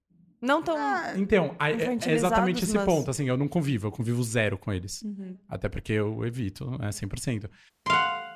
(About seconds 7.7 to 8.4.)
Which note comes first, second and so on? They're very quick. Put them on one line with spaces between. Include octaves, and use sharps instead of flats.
C6 F5 F#5